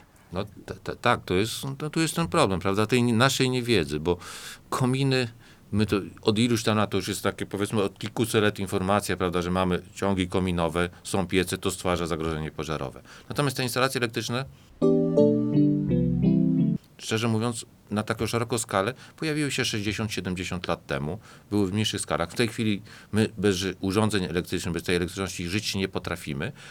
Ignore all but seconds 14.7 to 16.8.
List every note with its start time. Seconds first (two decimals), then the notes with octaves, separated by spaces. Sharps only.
14.82 E3 B3 D4 G4 D5
15.17 B2 A3 D4 A4 D5
15.53 D3 G3 D4
15.87 C2 C3 F3 B3
16.23 E3 G3 C4 E4
16.57 D3 F3 A3